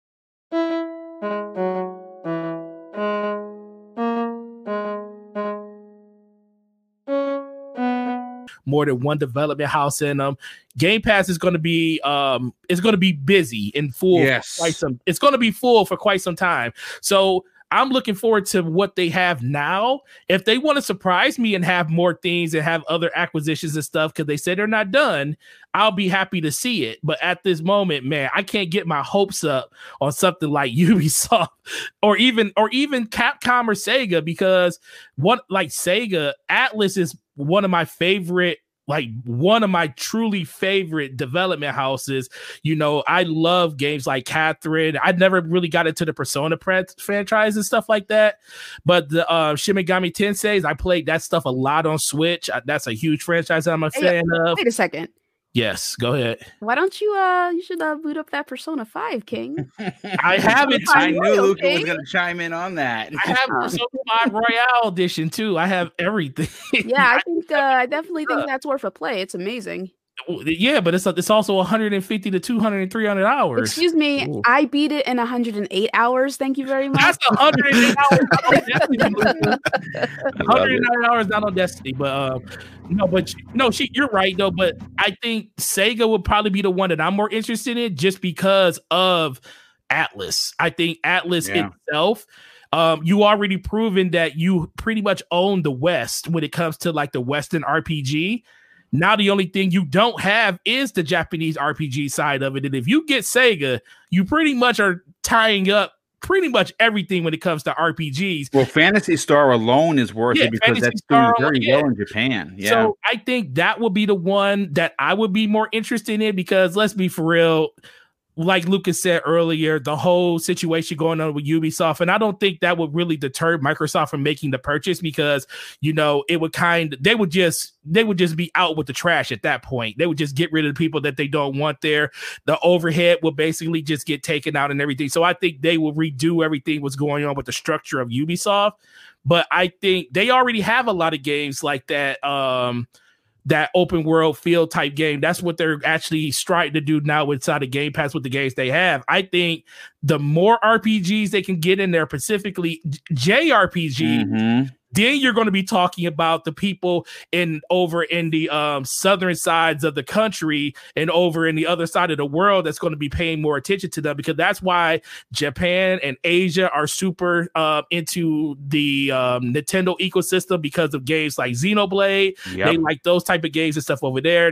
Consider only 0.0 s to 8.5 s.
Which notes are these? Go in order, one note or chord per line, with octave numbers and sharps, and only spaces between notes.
E4
G#3
F#3
E3
G#3
A#3
G#3
G#3
C#4
B3